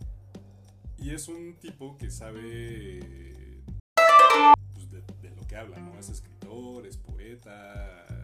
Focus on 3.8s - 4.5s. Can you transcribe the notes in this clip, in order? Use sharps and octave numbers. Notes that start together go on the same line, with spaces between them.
E5
D5
C5
D4 A4 A#4